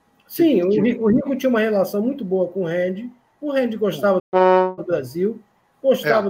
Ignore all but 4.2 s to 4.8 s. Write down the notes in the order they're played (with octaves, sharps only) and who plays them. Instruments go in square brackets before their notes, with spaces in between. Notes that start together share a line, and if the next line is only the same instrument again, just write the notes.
[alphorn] F#3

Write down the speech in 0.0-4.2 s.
Sim, o, o Rico tinha uma relação muito boa com o Randy, o Randy gostava